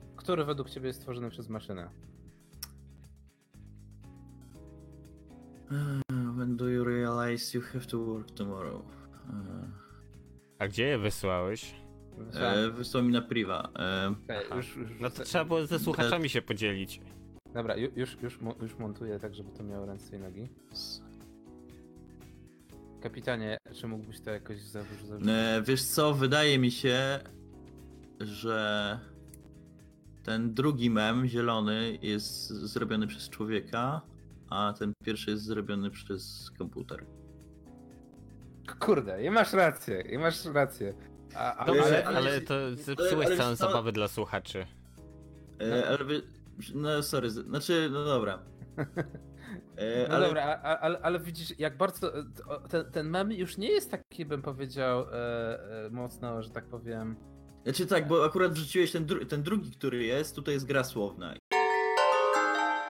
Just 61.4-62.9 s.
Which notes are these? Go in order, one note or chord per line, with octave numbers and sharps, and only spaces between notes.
G4 A4 F#5 A#5 A6
A6 B6
C5 D5 A5 C6 F#6
G#4 D#6
D#4 G#5 E6 G6
F5 A5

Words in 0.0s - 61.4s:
Który według ciebie jest stworzony przez maszynę? When do you realize you have to work tomorrow? A gdzie je wysłałeś? E, wysłał mi na priwa. E, okay, już, już, no to trzeba było ze słuchaczami się podzielić. Dobra, już, już, już montuję tak, żeby to miało ręce i nogi. Kapitanie, czy mógłbyś to jakoś zarzucić? E, wiesz co, wydaje mi się, że ten drugi mem, zielony, jest zrobiony przez człowieka, a ten pierwszy jest zrobiony przez komputer. Kurde, i masz rację, i masz rację. A, a, ale, ale, ale, to zepsułeś ale, całą zabawę dla słuchaczy. E, ale no sorry, znaczy, no dobra. E, no ale... dobra, ale, ale, widzisz, jak bardzo. Ten, ten mem już nie jest taki, bym powiedział, e, e, mocno, że tak powiem. Znaczy tak, bo akurat wrzuciłeś ten, dru ten drugi, który jest, tutaj jest gra słowna